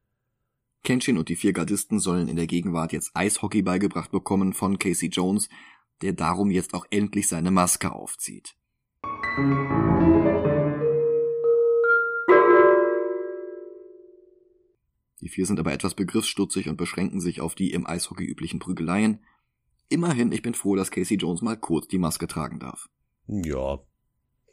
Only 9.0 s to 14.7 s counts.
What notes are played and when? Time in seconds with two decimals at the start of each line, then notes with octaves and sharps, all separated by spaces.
9.04 C#6
9.23 B6
9.37 C#3
9.52 C#6
9.70 A1
9.87 F1
10.00 E4
10.14 G#3
10.26 D5
10.45 D3
10.81 A#4
11.44 A#4
11.84 F6
12.28 F4 F#4 G#4 A#4 D5